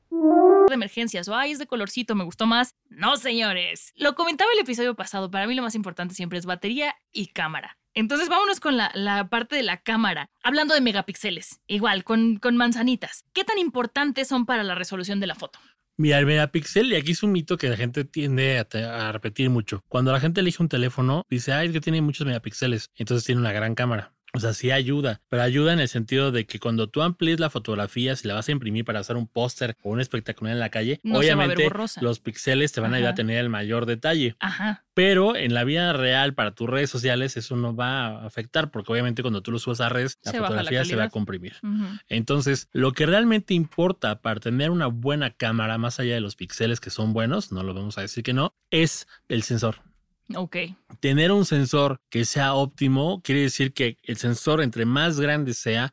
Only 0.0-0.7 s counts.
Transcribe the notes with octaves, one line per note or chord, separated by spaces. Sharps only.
E4
D#4
F4
F#4
G4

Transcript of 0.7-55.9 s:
de emergencias o ay, es de colorcito, me gustó más. No, señores. Lo comentaba el episodio pasado, para mí lo más importante siempre es batería y cámara. Entonces vámonos con la, parte de la cámara. Hablando de megapíxeles, igual, con, con manzanitas. ¿Qué tan importantes son para la resolución de la foto? Mira, el megapíxel, y aquí es un mito que la gente tiende a, a, repetir mucho. Cuando la gente elige un teléfono, dice, ay, es que tiene muchos megapíxeles, entonces tiene una gran cámara. O sea, sí ayuda, pero ayuda en el sentido de que cuando tú amplíes la fotografía, si la vas a imprimir para hacer un póster o un espectacular en la calle, obviamente los píxeles te van a ayudar a tener el mayor detalle. Ajá. Pero en la vida real, para tus redes sociales, eso no va a afectar, porque obviamente cuando tú lo subas a redes, la fotografía se va a comprimir. Entonces, lo que realmente importa para tener una buena cámara, más allá de los píxeles que son buenos, no lo vamos a decir que no, es el sensor. Ok. Tener un sensor que sea óptimo quiere decir que el sensor entre más grande sea,